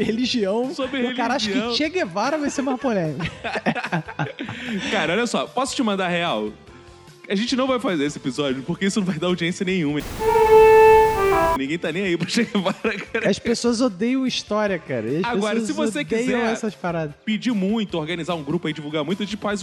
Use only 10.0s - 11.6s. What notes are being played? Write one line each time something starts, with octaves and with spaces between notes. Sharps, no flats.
A4
A#4
A4
A4
G4
E4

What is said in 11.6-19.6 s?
Ninguém tá nem aí pra Che Guevara, cara. As pessoas odeiam história, cara. As Agora, se você quiser- essas paradas. Pedir muito, organizar um grupo aí, divulgar muito, a gente faz